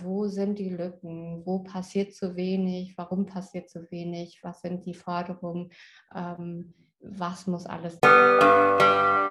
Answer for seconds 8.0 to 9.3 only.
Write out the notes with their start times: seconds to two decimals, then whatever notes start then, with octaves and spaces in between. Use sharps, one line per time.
8.03 G3 B3
8.41 G2
8.80 G3